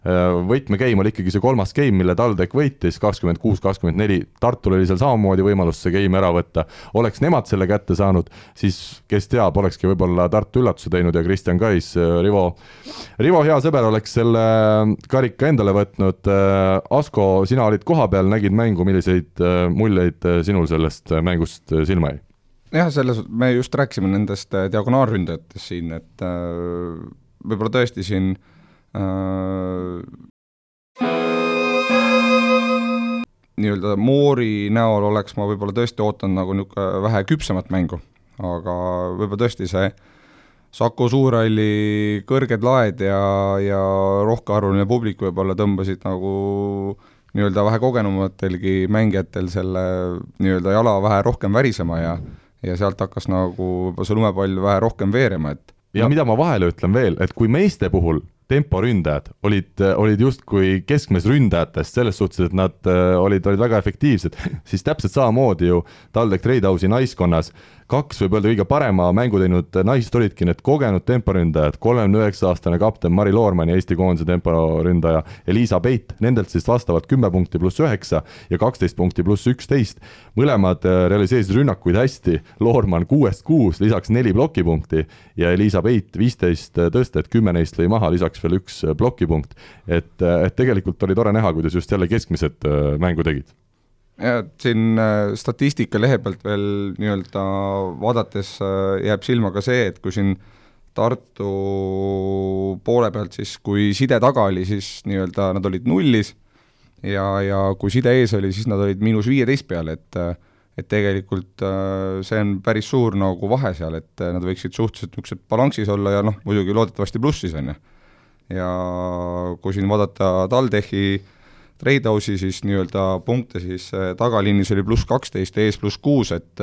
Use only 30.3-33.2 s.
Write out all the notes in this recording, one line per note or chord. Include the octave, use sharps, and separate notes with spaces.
B3 G#4 B4 C5 D#6
A#3 C#5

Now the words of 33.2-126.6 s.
nii-öelda Moori näol oleks ma võib-olla tõesti ootanud nagu niisugune vähe küpsemat mängu, aga võib-olla tõesti see Saku Suurhalli kõrged laed ja, ja rohkearvuline publik võib-olla tõmbasid nagu nii-öelda vähe kogenumatelgi mängijatel selle nii-öelda jala vähe rohkem värisema ja mm ja sealt hakkas nagu see lumepall vähe rohkem veerema, et ja mida ma vahele ütlen veel, et kui meeste puhul temporündajad olid, olid justkui keskmes ründajatest selles suhtes, et nad äh, olid, olid väga efektiivsed, siis täpselt samamoodi ju TalTech Treidhausi naiskonnas kaks võib öelda kõige parema mängu teinud naist olidki need kogenud temporündajad, kolmekümne üheksa aastane kapten Mari Loormann ja Eesti koondise temporündaja Elisa Peit, nendelt siis vastavalt kümme punkti pluss üheksa ja kaksteist punkti pluss üksteist. mõlemad äh, realiseerisid rünnakuid hästi, Loormann kuuest kuus, lisaks neli plokipunkti ja Elisa Peit viisteist äh, tõstet, kümme neist lõi maha, lisaks veel üks äh, plokipunkt. et, et tegelikult oli tore näha, kuidas just jälle keskmised mängu tegid ja siin äh, statistika lehe pealt veel nii-öelda vaadates äh, jääb silma ka see, et kui siin Tartu poole pealt siis, kui side taga oli, siis nii-öelda nad olid nullis ja, ja kui side ees oli, siis nad olid miinus viieteist peal, et et tegelikult äh, see on päris suur nagu vahe seal, et nad võiksid suhteliselt niisugused balanssis olla ja noh, muidugi loodetavasti plussis, on ju. ja kui siin vaadata TalTechi äh, Treidhausi siis nii-öelda punkte siis äh, tagaliinis oli pluss kaksteist ja ees pluss kuus, et